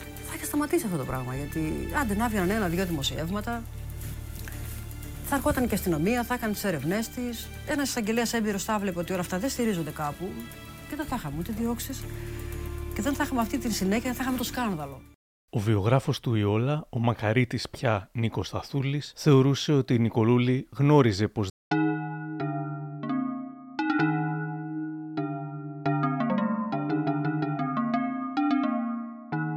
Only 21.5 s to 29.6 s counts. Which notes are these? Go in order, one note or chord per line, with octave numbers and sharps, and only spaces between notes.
D#3 D#4
D3 D4
A#3
C4
D#4
D4
D#3 D#4
D3 D4
D3 D4
C4
A#3
G3
A3
D3 D4
D#3 D#4
D3 D4
D#3 D#4
D3 D4
C4
A#3
C4
D4
C4
A#3
D#3 D#4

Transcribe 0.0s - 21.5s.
θα είχε σταματήσει αυτό το πράγμα. Γιατί άντε να έβγαιναν ένα-δύο δημοσιεύματα, θα ερχόταν και αστυνομία, θα έκανε τις έρευνές της. Ένας εισαγγελέας έμπειρος θα έβλεπε ότι όλα αυτά δεν στηρίζονται κάπου και δεν θα είχαμε ούτε διώξεις και δεν θα είχαμε αυτή τη συνέχεια, δεν θα είχαμε το σκάνδαλο. Ο βιογράφος του Ιόλα, ο μακαρίτης πια Νίκος Σταθούλης, θεωρούσε ότι η Νικολούλη γνώριζε πως